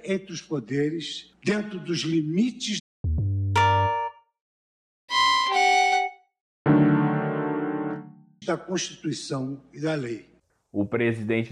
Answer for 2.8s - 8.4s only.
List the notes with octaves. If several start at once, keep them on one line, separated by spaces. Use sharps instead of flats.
D#2
G2
A#4 D5
B5 C6
G4 F#5
D3 D#3 F#3 A3 D4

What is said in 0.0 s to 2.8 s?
entre os poderes dentro dos limites